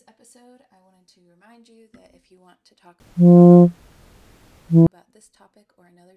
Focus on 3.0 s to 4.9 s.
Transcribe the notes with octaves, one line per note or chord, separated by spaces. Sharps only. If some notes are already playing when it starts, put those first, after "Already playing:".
F3
E3